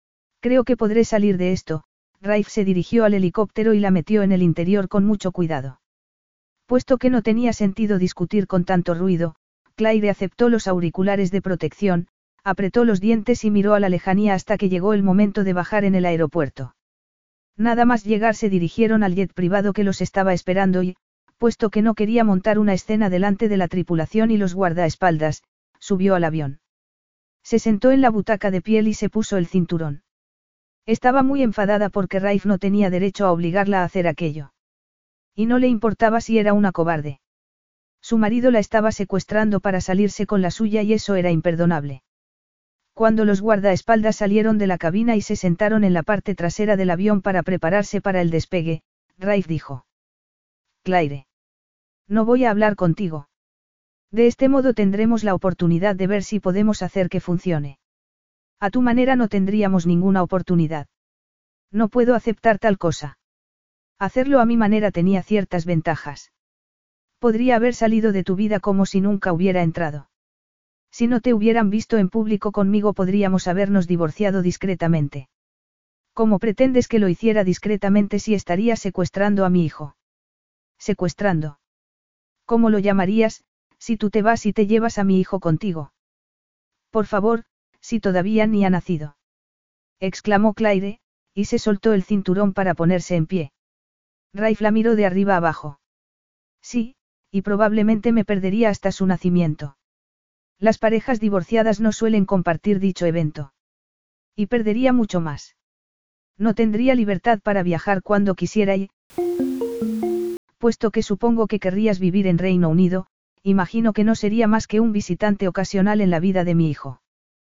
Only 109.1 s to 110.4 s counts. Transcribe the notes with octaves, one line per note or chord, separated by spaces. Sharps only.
F4
C4
A#4
A3
F4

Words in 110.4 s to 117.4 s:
puesto que supongo que querrías vivir en Reino Unido, imagino que no sería más que un visitante ocasional en la vida de mi hijo.